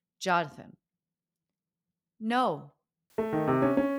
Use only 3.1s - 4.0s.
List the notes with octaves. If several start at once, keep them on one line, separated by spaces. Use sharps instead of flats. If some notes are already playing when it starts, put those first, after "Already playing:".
A3
D#3
C3
C#4
C#4